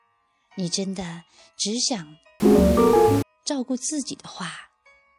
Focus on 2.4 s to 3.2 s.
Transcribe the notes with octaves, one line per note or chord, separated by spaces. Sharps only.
G#3 C4 C#4 F4 F#4 G#4
D2 F#3 A#3 D5
B3 F#4 A4 A#4 D6
F4 A4 G#5
G#2 C#4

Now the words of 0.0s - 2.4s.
你真的只想……